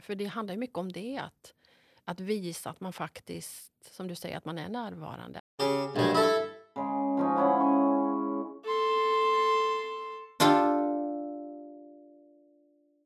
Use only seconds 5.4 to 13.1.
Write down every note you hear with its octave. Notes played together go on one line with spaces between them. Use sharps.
C#3 G4
A#1 G2 F#3 G#3
E4 A4 E5
C#3 G#3
F3 C#4 D#4
C#3 C#4 E4 F#5
G#5 C#6
A4 C6
D4 F4 G4 A4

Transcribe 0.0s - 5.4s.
För det handlar mycket om det. Att, att visa att man faktiskt, som du säger, att man är närvarande.